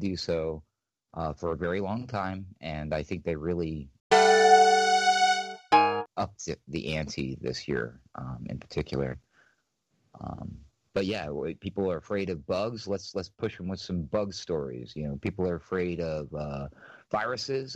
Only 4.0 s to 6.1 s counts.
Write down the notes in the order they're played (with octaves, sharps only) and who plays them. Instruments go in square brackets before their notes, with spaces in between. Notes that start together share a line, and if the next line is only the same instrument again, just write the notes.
[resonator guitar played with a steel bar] G3 A3 A4 [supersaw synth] F#5
[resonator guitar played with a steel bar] G#2 A#4 G#5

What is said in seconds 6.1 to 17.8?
upped the ante this year um, in particular. Um, but yeah, people are afraid of bugs. Let's let's push them with some bug stories. You know, people are afraid of uh, viruses.